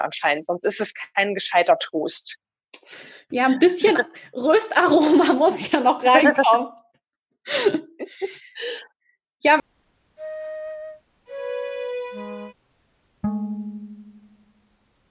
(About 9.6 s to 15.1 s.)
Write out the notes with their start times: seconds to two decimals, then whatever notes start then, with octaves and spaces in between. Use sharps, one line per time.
10.19 D#5
11.30 B4 C#5
12.12 G#3
13.24 G#3 A3